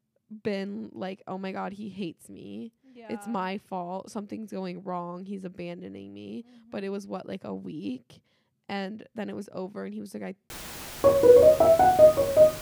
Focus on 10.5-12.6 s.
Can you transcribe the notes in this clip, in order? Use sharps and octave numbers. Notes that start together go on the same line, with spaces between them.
C#5
B4
C#5
D#5
E5
F#5
D#5
C#5
D#5